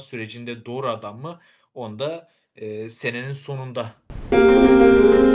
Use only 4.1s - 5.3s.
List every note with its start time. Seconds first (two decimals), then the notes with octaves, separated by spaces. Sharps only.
4.32 A#3 G4
4.48 C4
4.57 G4
4.64 A#3
4.80 A#3 A#4
4.96 G#3
5.04 A#4
5.12 C4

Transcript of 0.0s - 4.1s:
sürecinde doğru adam mı? Onda e, senenin sonunda